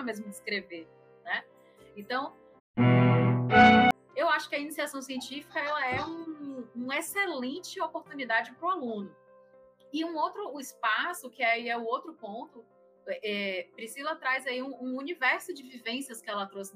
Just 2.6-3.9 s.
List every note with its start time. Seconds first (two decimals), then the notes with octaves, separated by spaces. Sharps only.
2.79 B2 E3 G3
3.51 F#2 A3 B3 F#5